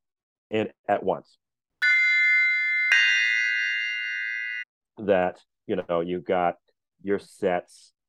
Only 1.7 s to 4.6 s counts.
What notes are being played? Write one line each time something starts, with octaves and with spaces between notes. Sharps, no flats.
F#6 A6 C7
G6 G#6 A#6 B6 D#7 F7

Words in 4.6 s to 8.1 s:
That, you know, you've got your sets,